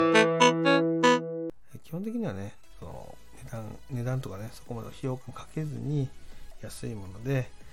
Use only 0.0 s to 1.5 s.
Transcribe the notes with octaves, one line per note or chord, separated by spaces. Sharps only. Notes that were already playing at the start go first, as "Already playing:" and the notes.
Already playing: E3
A3
B3
C#4
B3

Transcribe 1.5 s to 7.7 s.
え基本的にはねその値段値段とかねそこまで費用感かけずに安いもので、